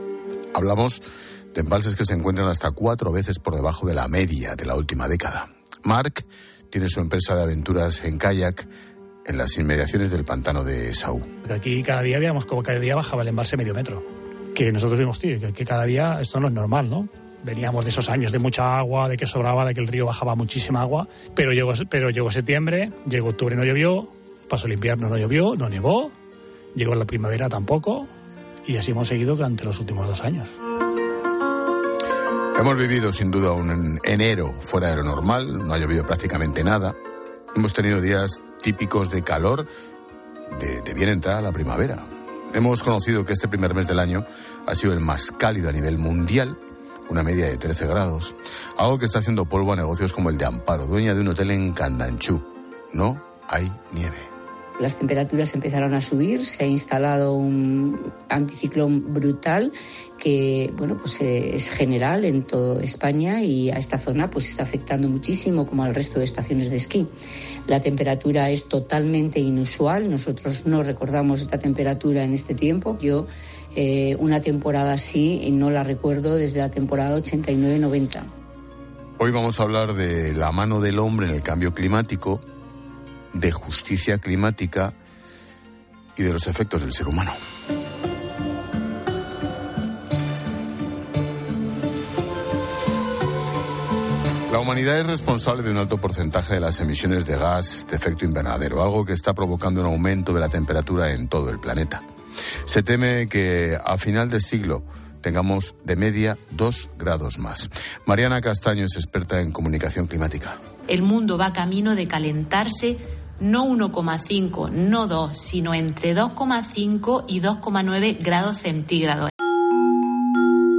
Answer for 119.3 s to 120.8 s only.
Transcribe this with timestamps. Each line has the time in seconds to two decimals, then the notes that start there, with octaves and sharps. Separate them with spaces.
119.39 F4 G#5
119.71 B3
120.03 B3
120.35 F4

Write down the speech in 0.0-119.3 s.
Hablamos de embalses que se encuentran hasta cuatro veces por debajo de la media de la última década. Mark tiene su empresa de aventuras en kayak en las inmediaciones del pantano de Saúl. Aquí cada día veíamos como cada día bajaba el embalse medio metro. Que nosotros vimos, tío, que, que cada día esto no es normal, ¿no? Veníamos de esos años de mucha agua, de que sobraba, de que el río bajaba muchísima agua, pero llegó, pero llegó septiembre, llegó octubre, no llovió, pasó el invierno, no llovió, no nevó, llegó la primavera tampoco, y así hemos seguido durante los últimos dos años. Hemos vivido sin duda un enero fuera de lo normal, no ha llovido prácticamente nada. Hemos tenido días típicos de calor, de, de bien entrada la primavera. Hemos conocido que este primer mes del año ha sido el más cálido a nivel mundial, una media de 13 grados, algo que está haciendo polvo a negocios como el de Amparo, dueña de un hotel en Candanchú. No hay nieve. Las temperaturas empezaron a subir, se ha instalado un anticiclón brutal que bueno pues es general en toda España y a esta zona pues está afectando muchísimo como al resto de estaciones de esquí. La temperatura es totalmente inusual, nosotros no recordamos esta temperatura en este tiempo. Yo eh, una temporada así no la recuerdo desde la temporada 89-90. Hoy vamos a hablar de la mano del hombre en el cambio climático, de justicia climática y de los efectos del ser humano. Humanidad es responsable de un alto porcentaje de las emisiones de gas de efecto invernadero, algo que está provocando un aumento de la temperatura en todo el planeta. Se teme que a final de siglo tengamos de media dos grados más. Mariana Castaño es experta en comunicación climática. El mundo va camino de calentarse no 1,5, no 2, sino entre 2,5 y 2,9 grados centígrados.